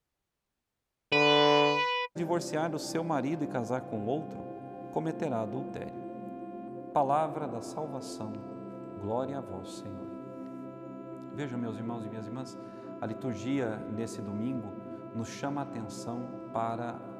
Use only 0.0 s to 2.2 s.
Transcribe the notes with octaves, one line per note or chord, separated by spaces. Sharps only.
D3 B4